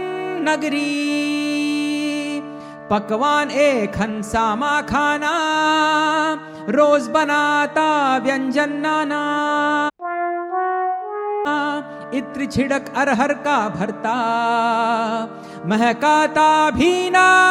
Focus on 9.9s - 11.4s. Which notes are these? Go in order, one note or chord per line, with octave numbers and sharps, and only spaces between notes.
F4
F#4
G#4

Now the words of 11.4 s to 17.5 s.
इत्र छिड़क अरहर का भरता, महकाता भीना